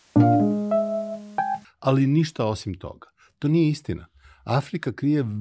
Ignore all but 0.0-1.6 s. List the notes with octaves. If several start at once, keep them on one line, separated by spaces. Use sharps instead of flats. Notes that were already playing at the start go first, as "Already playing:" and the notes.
A#2 D4 F5
G#3
E5
G5 G#5